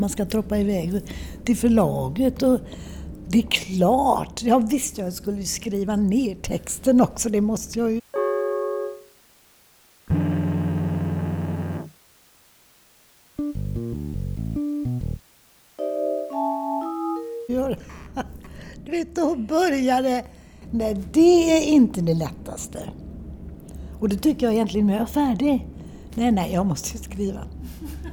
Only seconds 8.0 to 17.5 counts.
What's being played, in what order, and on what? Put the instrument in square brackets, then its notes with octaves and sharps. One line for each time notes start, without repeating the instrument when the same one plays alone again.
[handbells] F#4 G#4 C#5
[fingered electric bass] F#2 D#3 F3 D4
D4
G1
A#2
D2
F#1
A1
D4
B2
D#1
[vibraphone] D#4 G4 C5 D5 E5
C#4 E5 G#5 A5
E4 G#5 D#6
A#4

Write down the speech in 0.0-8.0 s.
man ska troppa iväg till förlaget. Och det är klart, Ja visst, jag skulle skriva ner texten också, det måste jag ju